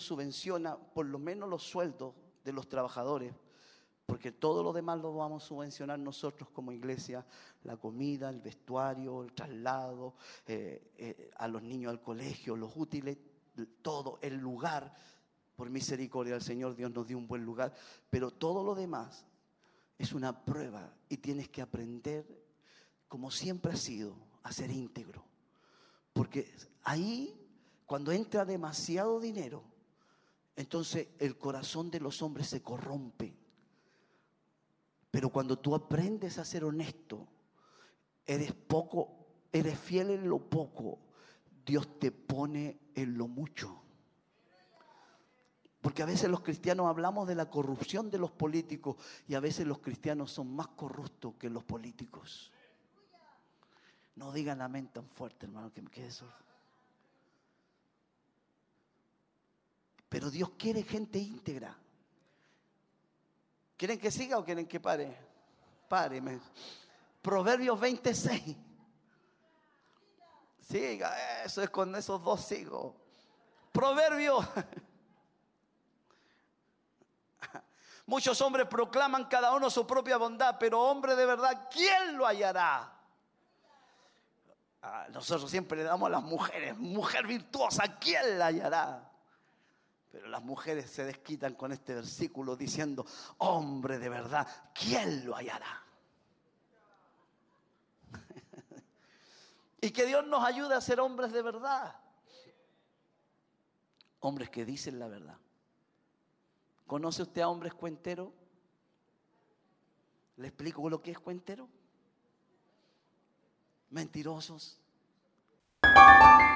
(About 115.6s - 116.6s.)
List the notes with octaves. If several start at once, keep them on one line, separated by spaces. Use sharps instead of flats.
G#6
G5 C#6 D6
A6
A5 D6
C7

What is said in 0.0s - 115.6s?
subvenciona por lo menos los sueldos de los trabajadores, porque todo lo demás lo vamos a subvencionar nosotros como iglesia, la comida, el vestuario, el traslado, eh, eh, a los niños al colegio, los útiles, todo, el lugar. Por misericordia del Señor Dios nos dio un buen lugar, pero todo lo demás es una prueba y tienes que aprender, como siempre ha sido, a ser íntegro. Porque ahí, cuando entra demasiado dinero, entonces el corazón de los hombres se corrompe pero cuando tú aprendes a ser honesto, eres poco, eres fiel en lo poco, Dios te pone en lo mucho. Porque a veces los cristianos hablamos de la corrupción de los políticos y a veces los cristianos son más corruptos que los políticos. No digan amén tan fuerte, hermano, que, que eso. Pero Dios quiere gente íntegra. ¿Quieren que siga o quieren que pare? Páreme. Proverbios 26. Siga, eso es con esos dos sigo. Proverbios. Muchos hombres proclaman cada uno su propia bondad, pero hombre de verdad, ¿quién lo hallará? Ah, nosotros siempre le damos a las mujeres, mujer virtuosa, ¿quién la hallará? Pero las mujeres se desquitan con este versículo diciendo, hombre de verdad, ¿quién lo hallará? y que Dios nos ayude a ser hombres de verdad. Hombres que dicen la verdad. ¿Conoce usted a hombres cuenteros? ¿Le explico lo que es cuentero? mentirosos,